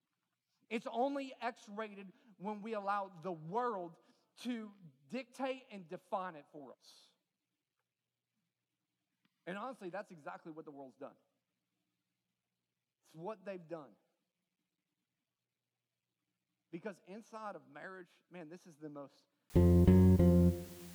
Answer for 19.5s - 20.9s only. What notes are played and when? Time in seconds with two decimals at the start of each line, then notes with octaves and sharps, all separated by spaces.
19.55 F2 F3
19.87 F#2 F#3
20.19 F2 F3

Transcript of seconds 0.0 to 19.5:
It's only X rated when we allow the world to dictate and define it for us. And honestly, that's exactly what the world's done. It's what they've done. Because inside of marriage, man, this is the most